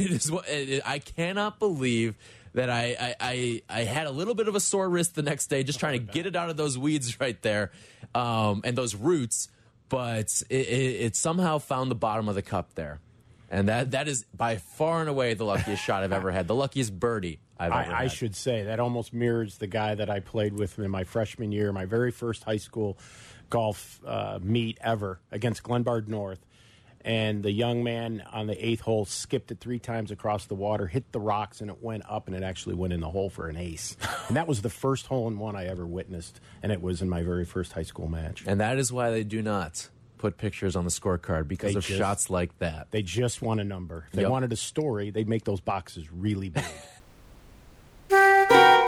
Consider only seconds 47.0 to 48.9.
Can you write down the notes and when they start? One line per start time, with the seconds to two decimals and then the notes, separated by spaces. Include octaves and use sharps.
48.11 G4
48.50 F#4 A#4 B4 G5